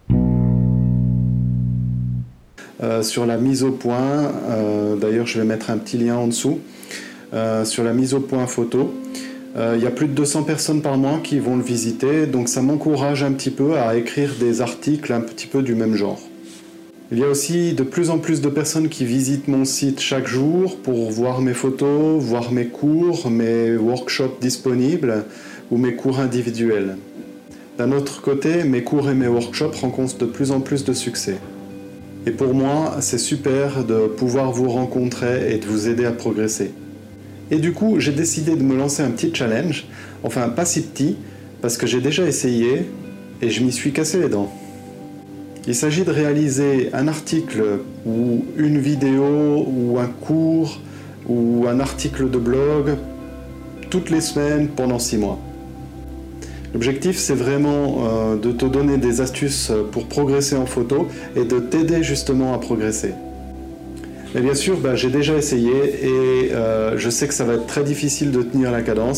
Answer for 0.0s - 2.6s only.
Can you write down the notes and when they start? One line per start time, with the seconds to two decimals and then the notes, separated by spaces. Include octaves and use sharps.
0.10 B1 B2